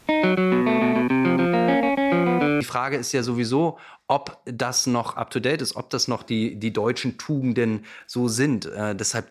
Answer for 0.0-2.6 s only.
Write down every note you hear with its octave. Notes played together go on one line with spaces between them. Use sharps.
D#4
F#3
F#3
B2
A3
B2
B2
C3
F3
F3
A#3
C#4
C#4
C#4
F3
B3
D3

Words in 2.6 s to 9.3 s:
die Frage ist ja sowieso, ob das noch up-to-date ist, ob das noch die, die deutschen Tugenden so sind. Äh, deshalb